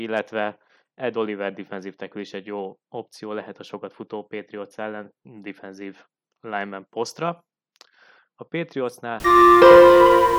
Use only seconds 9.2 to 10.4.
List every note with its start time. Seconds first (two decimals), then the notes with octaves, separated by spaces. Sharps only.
9.24 F4 D6 A#6
9.62 A#4 C5 B5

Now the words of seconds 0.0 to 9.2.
illetve Ed Oliver defensív is egy jó opció lehet a sokat futó Patriots ellen defensív lineman posztra. A Patriotsnál